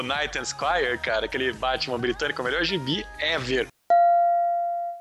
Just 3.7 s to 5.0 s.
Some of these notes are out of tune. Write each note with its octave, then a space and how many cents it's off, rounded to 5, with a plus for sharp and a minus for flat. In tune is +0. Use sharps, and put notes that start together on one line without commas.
F5 -15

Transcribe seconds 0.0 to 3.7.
Night and Squire, cara? Aquele Batman britânico, o melhor gibi ever.